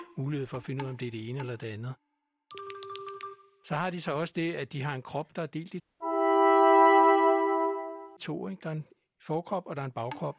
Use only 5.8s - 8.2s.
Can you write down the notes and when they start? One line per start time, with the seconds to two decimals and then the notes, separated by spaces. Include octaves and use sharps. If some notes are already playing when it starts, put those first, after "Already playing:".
6.03 E4 G4 E5 B5